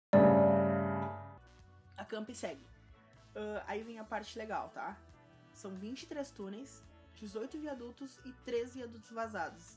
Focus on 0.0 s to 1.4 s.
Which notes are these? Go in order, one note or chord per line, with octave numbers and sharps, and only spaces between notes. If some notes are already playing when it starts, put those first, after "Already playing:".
G2 C#3 A3 D5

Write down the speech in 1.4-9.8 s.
acampa e segue. Ah, aí vem a parte legal, tá? São 23 túneis, 18 viadutos e 3 viadutos vazados.